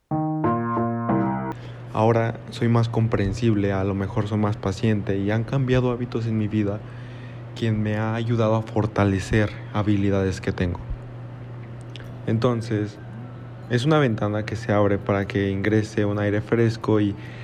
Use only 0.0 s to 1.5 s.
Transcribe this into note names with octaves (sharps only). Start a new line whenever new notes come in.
D#3
A#2
A#2
C2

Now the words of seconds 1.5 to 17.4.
Ahora soy más comprensible, a lo mejor soy más paciente y han cambiado hábitos en mi vida quien me ha ayudado a fortalecer habilidades que tengo. Entonces, es una ventana que se abre para que ingrese un aire fresco y